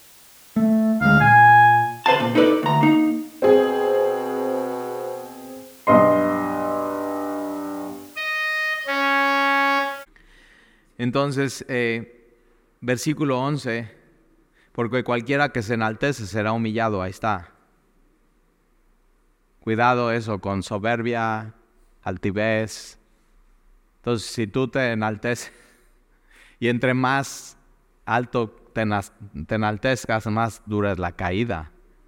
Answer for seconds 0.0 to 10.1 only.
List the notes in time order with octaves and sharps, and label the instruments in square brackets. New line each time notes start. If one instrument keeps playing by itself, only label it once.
[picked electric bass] A3
[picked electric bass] D2 G#3 [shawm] F5
[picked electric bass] A#2 [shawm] G#5
[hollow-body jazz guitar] C#3 B4 C5 F5 A5
A#2
D#4 E4 A4 B4 D5
D2 A#5
A#3 D#4
[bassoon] B2 [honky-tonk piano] C4 G#4
[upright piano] B1 G2 D#5 C6
[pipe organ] D#5
C#4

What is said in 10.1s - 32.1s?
Entonces, eh, versículo 11, porque cualquiera que se enaltece será humillado, ahí está. Cuidado eso con soberbia, altivez, entonces, si tú te enalteces y entre más alto te, enaltezcas, más dura es la caída.